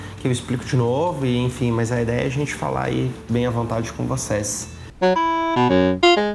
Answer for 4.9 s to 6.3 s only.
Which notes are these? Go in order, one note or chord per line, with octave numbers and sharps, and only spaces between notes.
F#3
E4
B2
F#2
F4
G#3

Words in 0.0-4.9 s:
Que eu explico de novo e enfim, mas a ideia é a gente falar aí bem à vontade com vocês.